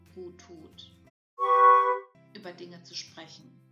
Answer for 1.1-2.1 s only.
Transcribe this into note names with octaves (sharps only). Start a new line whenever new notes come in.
G4 B4 C#6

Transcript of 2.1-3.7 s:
über Dinge zu sprechen,